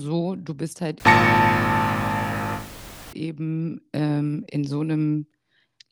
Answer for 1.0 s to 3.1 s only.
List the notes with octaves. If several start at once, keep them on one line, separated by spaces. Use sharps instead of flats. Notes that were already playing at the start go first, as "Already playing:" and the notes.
G#1 A#2 A5 A#6 C#7